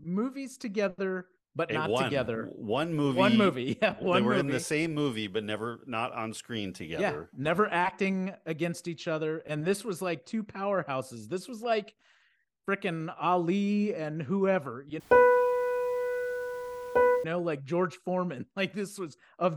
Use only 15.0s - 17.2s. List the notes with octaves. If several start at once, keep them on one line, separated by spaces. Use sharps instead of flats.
B4
B4